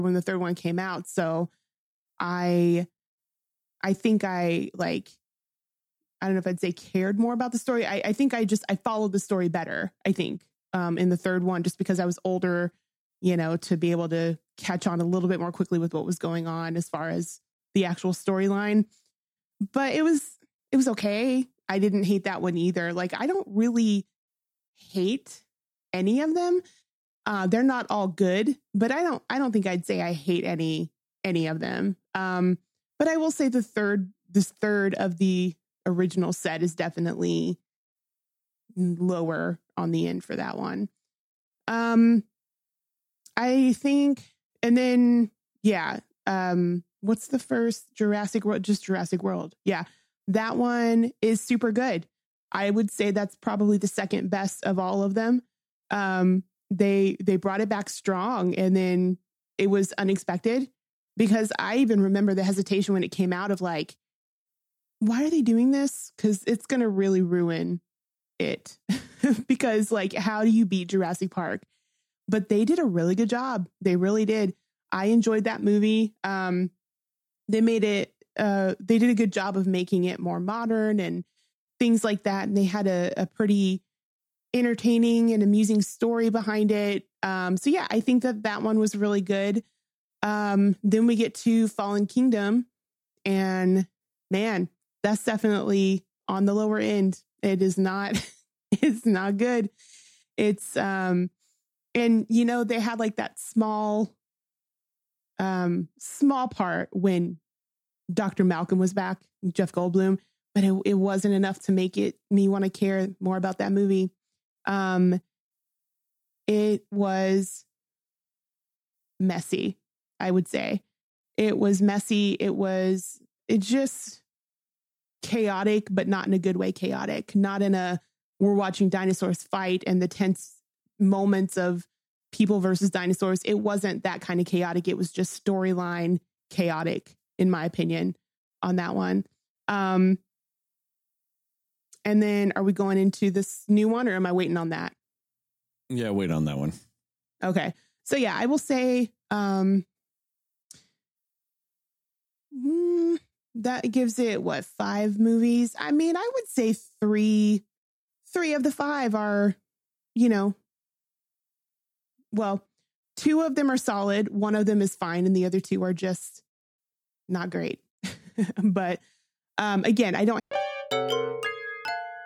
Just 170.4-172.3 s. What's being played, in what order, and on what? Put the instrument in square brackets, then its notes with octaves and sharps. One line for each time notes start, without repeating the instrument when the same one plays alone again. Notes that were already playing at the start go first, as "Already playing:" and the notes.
[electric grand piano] C#5 D5 G5
[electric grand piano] C3 F#5 C#7 [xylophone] A4 C#5 E6
[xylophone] A4 A#4 C6
[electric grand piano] D#6 G#6 C7 [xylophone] F7
[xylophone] F5 A5 [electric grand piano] F#6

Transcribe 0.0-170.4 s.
when the third one came out, so I I think I like I don't know if I'd say cared more about the story. I, I think I just I followed the story better, I think, um, in the third one, just because I was older, you know, to be able to catch on a little bit more quickly with what was going on as far as the actual storyline. But it was it was okay. I didn't hate that one either. Like I don't really hate any of them. Uh, they're not all good, but I don't I don't think I'd say I hate any any of them. Um, but I will say the third, this third of the original set is definitely lower on the end for that one. Um, I think, and then yeah, um, what's the first Jurassic World? Just Jurassic World. Yeah, that one is super good. I would say that's probably the second best of all of them. Um, they they brought it back strong, and then it was unexpected because I even remember the hesitation when it came out of like, why are they doing this? Because it's going to really ruin it. because, like, how do you beat Jurassic Park? But they did a really good job. They really did. I enjoyed that movie. Um, they made it, uh, they did a good job of making it more modern and things like that. And they had a, a pretty entertaining and amusing story behind it. Um, so, yeah, I think that that one was really good. Um, then we get to Fallen Kingdom, and man, that's definitely on the lower end. It is not, it's not good. It's um, and you know they had like that small, um, small part when Dr. Malcolm was back, Jeff Goldblum, but it, it wasn't enough to make it me want to care more about that movie. Um, it was messy. I would say. It was messy. It was, it just chaotic, but not in a good way chaotic, not in a, we're watching dinosaurs fight and the tense moments of people versus dinosaurs. It wasn't that kind of chaotic. It was just storyline chaotic, in my opinion, on that one. Um, and then are we going into this new one or am I waiting on that? Yeah, wait on that one. Okay. So yeah, I will say um Mm, that gives it what five movies? I mean, I would say three, three of the five are, you know, well, two of them are solid, one of them is fine, and the other two are just not great. but um, again, I don't